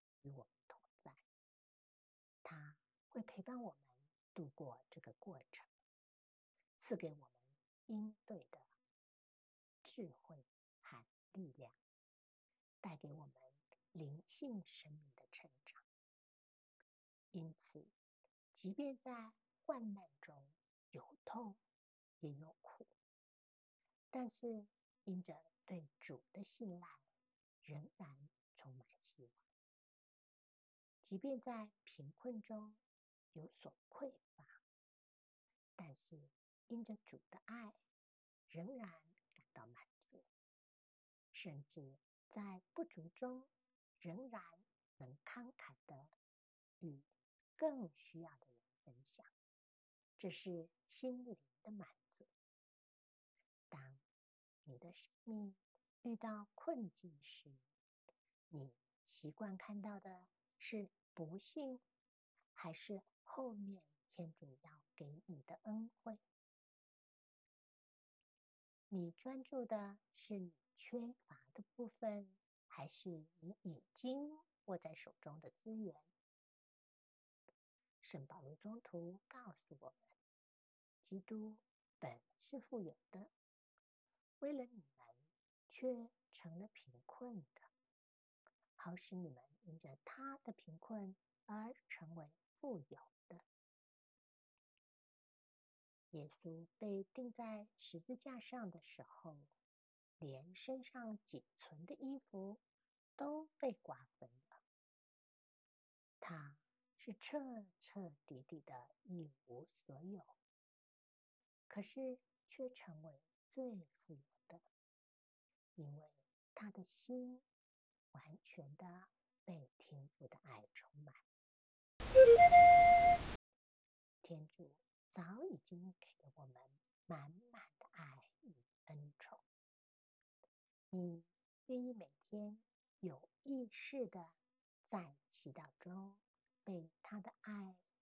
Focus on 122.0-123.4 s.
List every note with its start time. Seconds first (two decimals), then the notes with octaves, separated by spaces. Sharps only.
122.14 C5
122.25 A#4
122.36 F5
122.50 F5